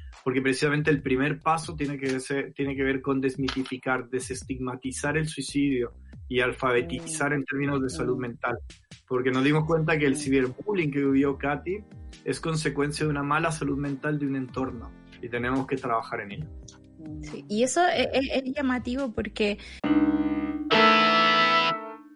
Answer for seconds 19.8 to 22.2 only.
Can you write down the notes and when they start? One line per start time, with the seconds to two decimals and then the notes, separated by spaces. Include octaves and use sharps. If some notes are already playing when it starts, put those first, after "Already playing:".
19.84 C#2 D4 D#4
20.72 E3 A3 B3 A4 A#4 E5